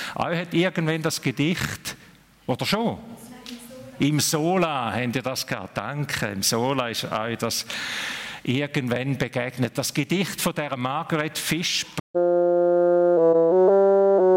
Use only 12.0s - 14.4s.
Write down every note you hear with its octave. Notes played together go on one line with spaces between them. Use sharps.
F3
E3
E3
F#3
G3
F#3